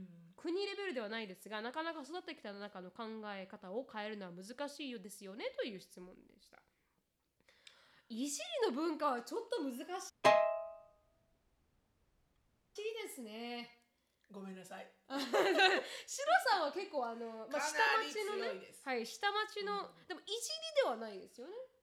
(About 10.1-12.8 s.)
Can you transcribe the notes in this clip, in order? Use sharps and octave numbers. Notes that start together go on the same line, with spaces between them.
D#5 E5 G#5 C6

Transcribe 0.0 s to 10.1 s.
国レベルではないですがなかなか育ってきた中の考え方を変えるのは難しいようですよねという質問でした。いじりの文化はちょっと難しい